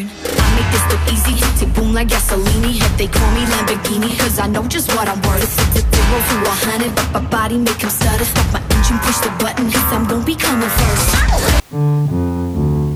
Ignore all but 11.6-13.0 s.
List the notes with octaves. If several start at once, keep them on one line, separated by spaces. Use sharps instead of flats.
D3
F2
D2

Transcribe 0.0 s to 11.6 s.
I make this look easy, tick boom like gasoline If they call me Lamborghini, cause I know just what I'm worth. Zero to a hundred, but my body make him stutter. Stop my engine, push the button, cause I'm gon' be coming first.